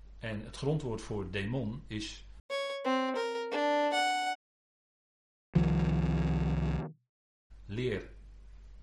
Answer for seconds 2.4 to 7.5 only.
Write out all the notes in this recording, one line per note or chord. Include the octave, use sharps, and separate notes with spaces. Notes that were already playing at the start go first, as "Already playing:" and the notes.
C#5
C4
A#4
D4
F#5
C2 D#3 F3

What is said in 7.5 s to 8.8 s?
leer.